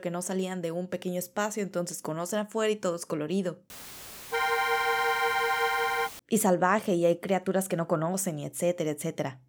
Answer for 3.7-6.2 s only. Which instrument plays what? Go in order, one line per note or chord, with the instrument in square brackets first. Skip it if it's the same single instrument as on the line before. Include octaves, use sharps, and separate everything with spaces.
[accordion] A#4 G5 C6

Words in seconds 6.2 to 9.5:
Y salvaje, y hay criaturas que no conocen, y etcétera, etcétera.